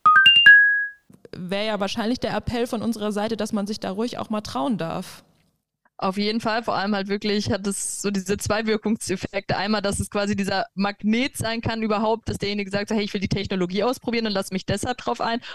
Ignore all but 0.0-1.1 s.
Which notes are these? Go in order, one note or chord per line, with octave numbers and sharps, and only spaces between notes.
D#6
G6
F7
F7
G#6